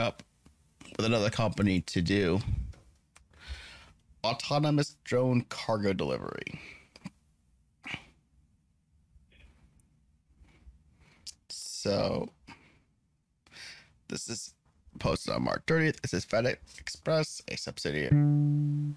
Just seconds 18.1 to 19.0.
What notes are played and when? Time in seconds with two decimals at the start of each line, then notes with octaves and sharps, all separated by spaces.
18.11 D3